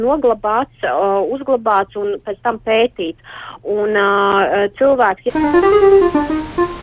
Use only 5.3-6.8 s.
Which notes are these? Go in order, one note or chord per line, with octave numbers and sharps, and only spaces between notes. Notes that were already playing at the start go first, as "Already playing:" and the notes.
D#4
D4
F4
G4
G#4
G4
G4
F4
D4
D#4
F4